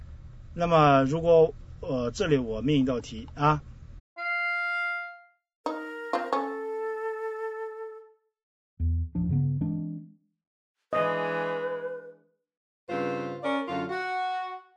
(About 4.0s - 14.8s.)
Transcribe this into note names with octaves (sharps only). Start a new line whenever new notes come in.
F5
D#4 A#4
C4 F4
C#4 A4
E2
D1 A1 F3 D4
G2 C#3 B3
E3 G#3 C4 D4
E3 G#3 D4 B4 D#5
G2 C#3 C4 F4 B4 C5
C#4 A#4 D5
F#2 D3 F#3 F4
F#4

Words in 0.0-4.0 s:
那么如果呃这里我命一道题啊，